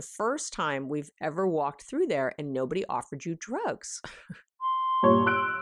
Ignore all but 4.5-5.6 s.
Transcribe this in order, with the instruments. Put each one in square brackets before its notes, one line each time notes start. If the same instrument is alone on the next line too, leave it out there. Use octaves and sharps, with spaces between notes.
[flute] C6
[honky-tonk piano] G2 A#2 C#5
E6 F#6 D7